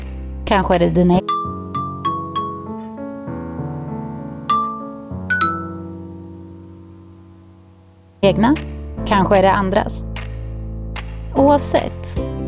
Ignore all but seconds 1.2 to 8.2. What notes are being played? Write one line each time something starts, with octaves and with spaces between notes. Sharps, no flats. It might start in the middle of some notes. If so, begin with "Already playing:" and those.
Already playing: E3 G#3
D6
F#2
C#3 D6
E3 C#6
G#3 C#6
A3
C#4
E2
D3
A3
C#4
A3 D6
C#4
F#2
F#6
E3 E6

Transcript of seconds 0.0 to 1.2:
Kanske är det dina